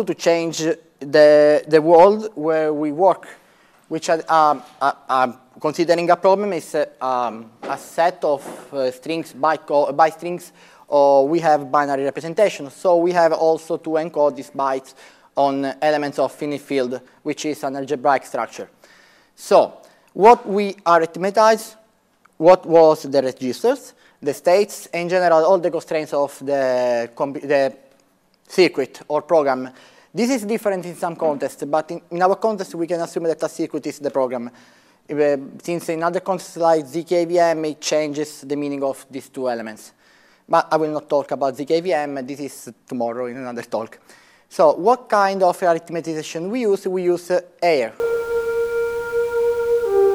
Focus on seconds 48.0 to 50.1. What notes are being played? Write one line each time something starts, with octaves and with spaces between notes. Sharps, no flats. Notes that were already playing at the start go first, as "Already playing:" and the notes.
Already playing: A#4
A#4
G4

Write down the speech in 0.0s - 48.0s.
to change the, the world where we work, which are, um, uh, uh, considering a problem is uh, um, a set of uh, strings, byte, byte strings, or we have binary representation. So we have also to encode these bytes on elements of finite field, which is an algebraic structure. So what we arithmetize what was the registers, the states, in general, all the constraints of the, the circuit or program. This is different in some contexts, but in, in, our context, we can assume that a circuit is the program. Uh, since in other contexts like ZKVM, it changes the meaning of these two elements. But I will not talk about ZKVM, this is tomorrow in another talk. So what kind of arithmetization we use? We use uh, AIR,